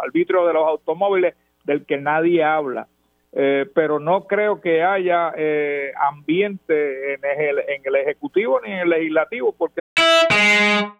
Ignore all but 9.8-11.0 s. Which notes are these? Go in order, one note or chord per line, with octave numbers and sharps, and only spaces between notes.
E4
G#3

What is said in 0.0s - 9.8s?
arbitrios de los automóviles, del que nadie habla. Eh, pero no creo que haya eh, ambiente en el, en el Ejecutivo ni en el Legislativo, porque